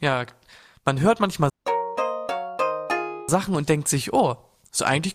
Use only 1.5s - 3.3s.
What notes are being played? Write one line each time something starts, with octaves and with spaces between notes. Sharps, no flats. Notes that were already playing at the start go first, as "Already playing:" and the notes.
F#3 A#4 C#5
A#3 C5 D#5
F#3 C#5 F5
D#3 C5 D#5
D#3 F4 G#4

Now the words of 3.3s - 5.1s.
Sachen und denkt sich, oh, ist eigentlich